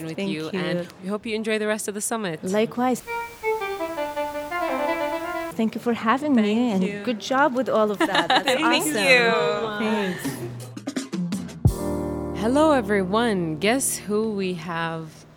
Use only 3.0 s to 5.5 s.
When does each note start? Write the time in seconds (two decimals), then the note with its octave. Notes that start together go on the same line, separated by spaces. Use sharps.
3.07 A#4
3.43 A4
3.61 G4
3.79 E4
3.97 D4
4.16 D4
4.33 D4
4.51 F4
4.61 E4
4.69 C4
4.78 D4
4.87 E4
5.00 D4
5.12 E4
5.23 F4
5.33 E4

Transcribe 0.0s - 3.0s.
Yes, with thank you. you. And we hope you enjoy the rest of the summit. Likewise,